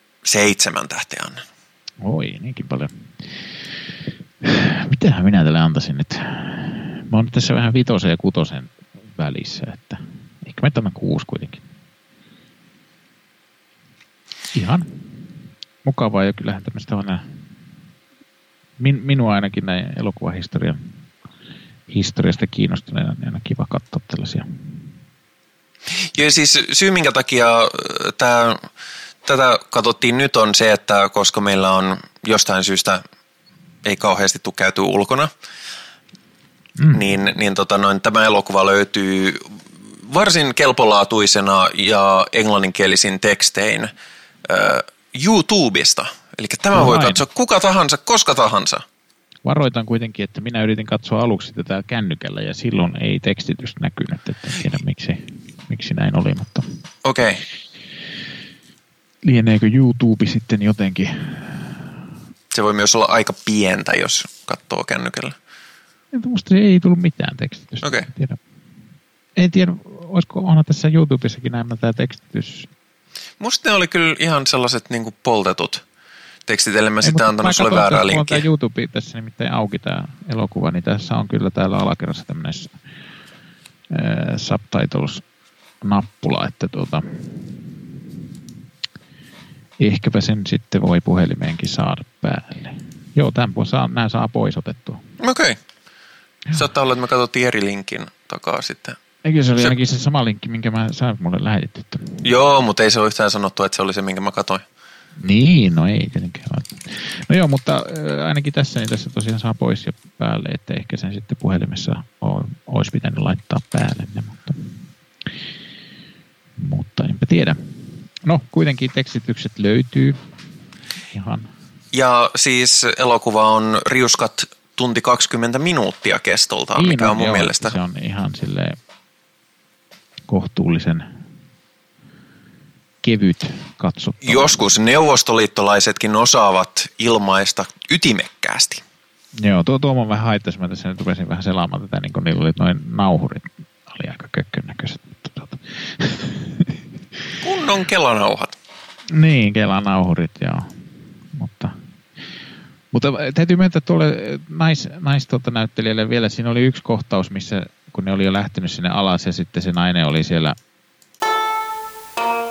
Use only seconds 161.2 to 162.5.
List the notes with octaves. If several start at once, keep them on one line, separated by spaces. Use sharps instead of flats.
A4
A#3